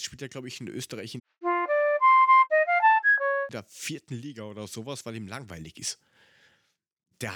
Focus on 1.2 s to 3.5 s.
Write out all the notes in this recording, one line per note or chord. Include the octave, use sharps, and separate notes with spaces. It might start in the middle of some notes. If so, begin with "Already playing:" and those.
F4
D5
C6
C6
D#5
F5
A5
G#6
C#5